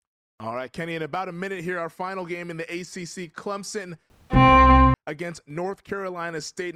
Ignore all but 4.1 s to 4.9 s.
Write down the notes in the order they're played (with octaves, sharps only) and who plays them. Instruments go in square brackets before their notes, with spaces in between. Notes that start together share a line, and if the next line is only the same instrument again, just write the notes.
[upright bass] C2 [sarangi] C4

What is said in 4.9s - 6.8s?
against North Carolina State.